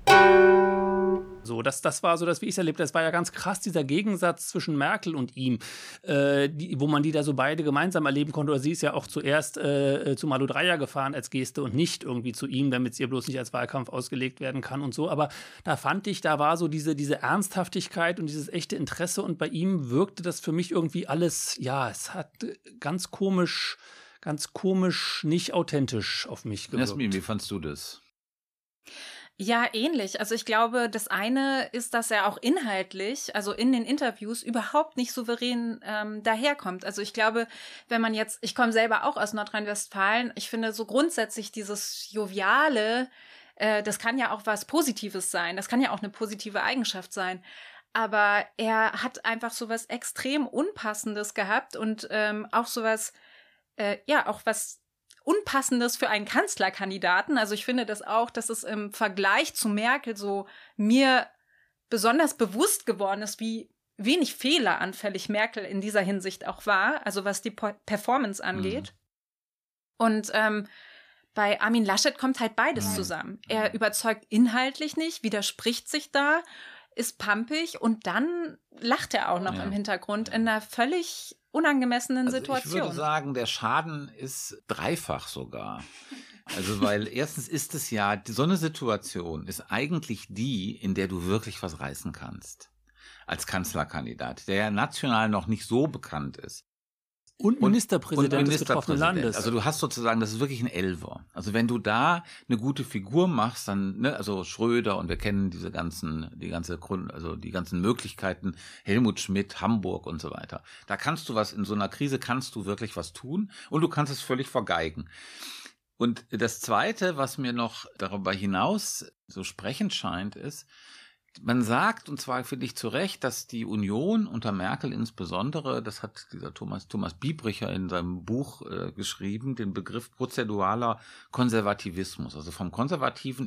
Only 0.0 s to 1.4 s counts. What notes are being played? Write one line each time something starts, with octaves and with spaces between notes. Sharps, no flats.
G3 F#4 G5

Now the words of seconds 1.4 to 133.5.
so. Das, das war so das, wie ich es erlebt. Das war ja ganz krass dieser Gegensatz zwischen Merkel und ihm, äh, die, wo man die da so beide gemeinsam erleben konnte. Oder sie ist ja auch zuerst äh, zu Malu Dreyer gefahren als Geste und nicht irgendwie zu ihm, damit es ihr bloß nicht als Wahlkampf ausgelegt werden kann und so. Aber da fand ich, da war so diese diese Ernsthaftigkeit und dieses echte Interesse und bei ihm wirkte das für mich irgendwie alles. Ja, es hat ganz komisch ganz komisch, nicht authentisch auf mich gewirkt. Jasmin, wie fandst du das? Ja, ähnlich. Also ich glaube, das eine ist, dass er auch inhaltlich, also in den Interviews, überhaupt nicht souverän ähm, daherkommt. Also ich glaube, wenn man jetzt, ich komme selber auch aus Nordrhein-Westfalen, ich finde so grundsätzlich dieses joviale, äh, das kann ja auch was Positives sein, das kann ja auch eine positive Eigenschaft sein. Aber er hat einfach so was extrem Unpassendes gehabt und ähm, auch so was, äh, ja, auch was Unpassendes für einen Kanzlerkandidaten. Also ich finde das auch, dass es im Vergleich zu Merkel so mir besonders bewusst geworden ist, wie wenig fehleranfällig Merkel in dieser Hinsicht auch war, also was die Performance angeht. Mhm. Und ähm, bei Armin Laschet kommt halt beides zusammen. Er überzeugt inhaltlich nicht, widerspricht sich da, ist pampig und dann lacht er auch noch ja. im Hintergrund in einer völlig unangemessenen also Situation. Ich würde sagen, der Schaden ist dreifach sogar. Also, weil erstens ist es ja, so eine Situation ist eigentlich die, in der du wirklich was reißen kannst. Als Kanzlerkandidat, der ja national noch nicht so bekannt ist. Und Ministerpräsident, und Ministerpräsident des Landes. Also du hast sozusagen, das ist wirklich ein Elver. Also wenn du da eine gute Figur machst, dann, ne, also Schröder und wir kennen diese ganzen, die ganze Grund, also die ganzen Möglichkeiten, Helmut Schmidt, Hamburg und so weiter. Da kannst du was, in so einer Krise kannst du wirklich was tun und du kannst es völlig vergeigen. Und das zweite, was mir noch darüber hinaus so sprechend scheint, ist, man sagt, und zwar finde ich zu Recht, dass die Union unter Merkel insbesondere, das hat dieser Thomas, Thomas Biebricher in seinem Buch äh, geschrieben, den Begriff prozeduraler Konservativismus. Also vom Konservativen